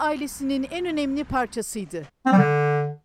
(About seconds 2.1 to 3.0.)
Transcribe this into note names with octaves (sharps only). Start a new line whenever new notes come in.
C4
G3
D3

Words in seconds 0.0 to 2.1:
ailesinin en önemli parçasıydı.